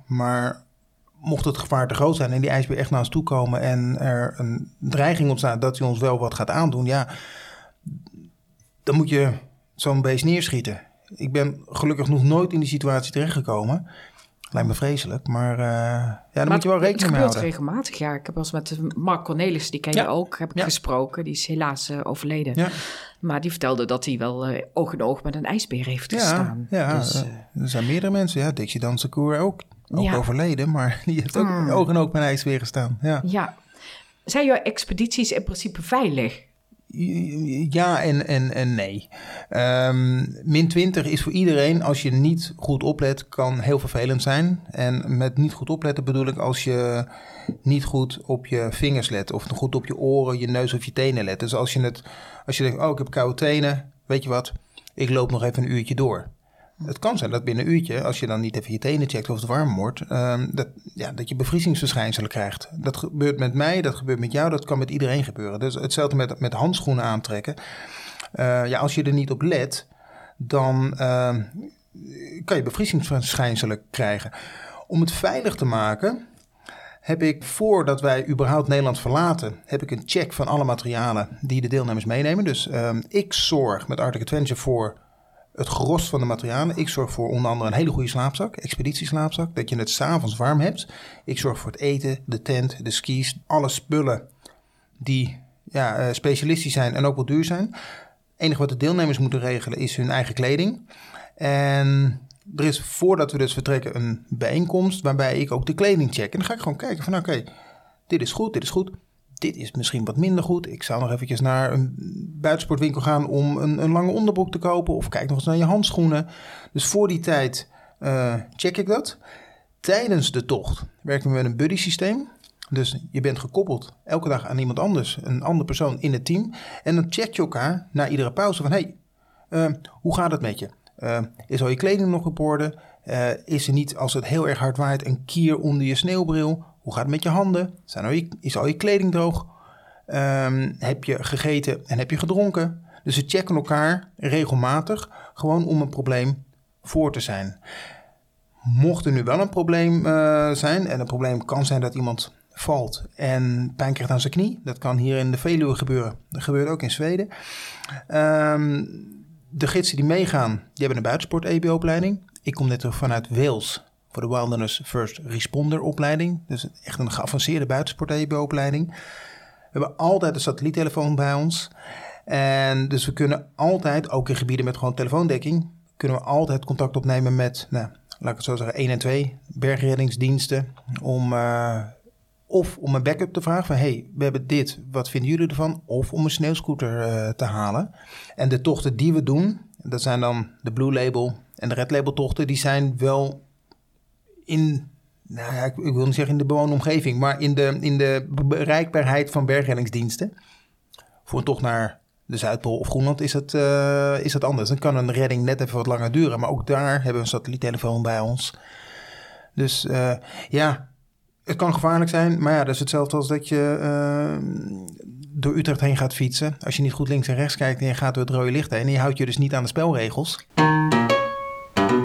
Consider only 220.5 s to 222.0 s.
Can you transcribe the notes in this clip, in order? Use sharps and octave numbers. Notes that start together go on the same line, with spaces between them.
D#3
A#2
C#5
G2
B2